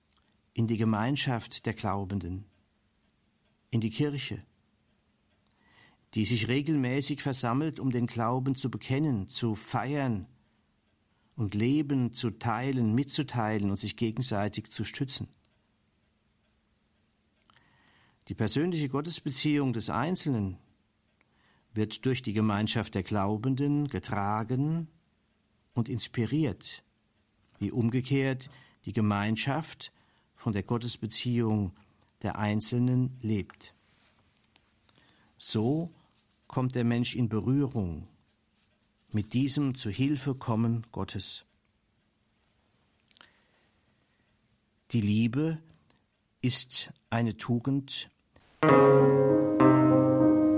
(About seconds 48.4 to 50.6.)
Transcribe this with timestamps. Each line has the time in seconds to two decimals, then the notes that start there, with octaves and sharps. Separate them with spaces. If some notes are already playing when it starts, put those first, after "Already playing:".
48.63 D#3
48.69 C#3 C4
49.00 C4
49.29 D#4
49.60 C3 D#4
49.90 C4
50.20 D#4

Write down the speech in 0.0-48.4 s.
in die Gemeinschaft der Glaubenden, in die Kirche, die sich regelmäßig versammelt, um den Glauben zu bekennen, zu feiern, und Leben zu teilen, mitzuteilen und sich gegenseitig zu stützen. Die persönliche Gottesbeziehung des Einzelnen wird durch die Gemeinschaft der Glaubenden getragen und inspiriert, wie umgekehrt die Gemeinschaft von der Gottesbeziehung der Einzelnen lebt. So kommt der Mensch in Berührung mit diesem zu Hilfe kommen Gottes. Die Liebe ist eine Tugend,